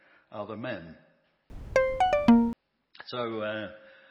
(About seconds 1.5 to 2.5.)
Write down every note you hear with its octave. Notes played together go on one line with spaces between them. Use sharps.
C5
F#5
D5
A#3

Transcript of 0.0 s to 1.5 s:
other men.